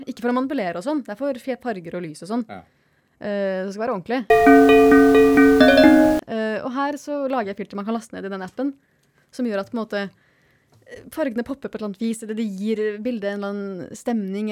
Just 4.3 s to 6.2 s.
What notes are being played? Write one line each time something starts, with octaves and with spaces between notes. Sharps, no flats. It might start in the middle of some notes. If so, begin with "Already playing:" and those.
Already playing: A4 F5
C#4
A4
C#4
A4
C#4
C4 D#5
C#5
D#5
D#4